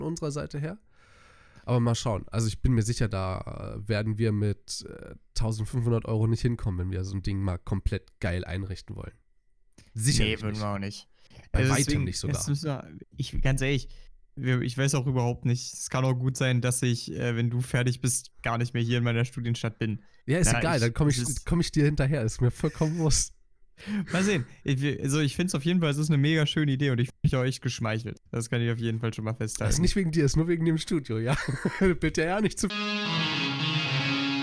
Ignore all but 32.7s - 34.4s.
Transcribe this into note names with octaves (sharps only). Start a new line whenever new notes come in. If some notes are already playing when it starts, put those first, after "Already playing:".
Already playing: G#3
E3
D#3
C#3
D#3
C#3
C3
C#3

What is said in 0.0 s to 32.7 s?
unserer Seite her. Aber mal schauen. Also, ich bin mir sicher, da äh, werden wir mit äh, 1500 Euro nicht hinkommen, wenn wir so ein Ding mal komplett geil einrichten wollen. Sicher. Nee, würden wir auch nicht. Bei also weitem deswegen, nicht sogar. Wir, ich, ganz ehrlich, ich weiß auch überhaupt nicht. Es kann auch gut sein, dass ich, äh, wenn du fertig bist, gar nicht mehr hier in meiner Studienstadt bin. Ja, ist ja, egal, ich, dann komme ich, komm ich dir hinterher. Ist mir vollkommen bewusst. Mal sehen. Ich, also ich finde es auf jeden Fall, es ist eine mega schöne Idee und ich bin mich auch echt geschmeichelt. Das kann ich auf jeden Fall schon mal festhalten. Das ist nicht wegen dir, ist nur wegen dem Studio, ja. Bitte ja nicht zu